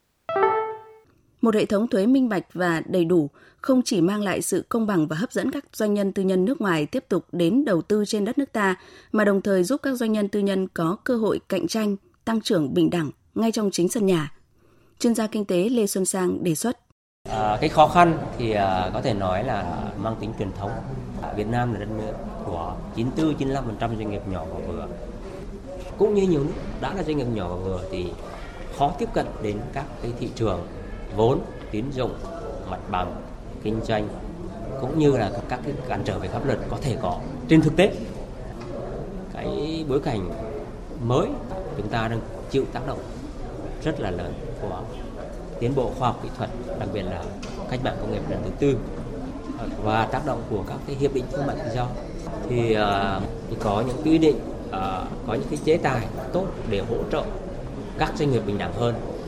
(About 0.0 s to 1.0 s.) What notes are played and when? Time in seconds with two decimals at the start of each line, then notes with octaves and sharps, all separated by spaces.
0.29 E5
0.36 G4
0.43 A4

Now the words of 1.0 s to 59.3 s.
Một hệ thống thuế minh bạch và đầy đủ không chỉ mang lại sự công bằng và hấp dẫn các doanh nhân tư nhân nước ngoài tiếp tục đến đầu tư trên đất nước ta, mà đồng thời giúp các doanh nhân tư nhân có cơ hội cạnh tranh, tăng trưởng bình đẳng ngay trong chính sân nhà. Chuyên gia kinh tế Lê Xuân Sang đề xuất. À, cái khó khăn thì à, có thể nói là mang tính truyền thống. À, Việt Nam là đất nước của 94-95% doanh nghiệp nhỏ và vừa. Cũng như nhiều nước đã là doanh nghiệp nhỏ và vừa thì khó tiếp cận đến các cái thị trường vốn, tín dụng, mặt bằng, kinh doanh cũng như là các cái cản trở về pháp luật có thể có. Trên thực tế cái bối cảnh mới chúng ta đang chịu tác động rất là lớn của tiến bộ khoa học kỹ thuật đặc biệt là cách mạng công nghiệp lần thứ tư và tác động của các cái hiệp định thương mại tự do. Thì, uh, thì có những quy định Ờ, có những cái chế tài tốt để hỗ trợ các doanh nghiệp bình đẳng hơn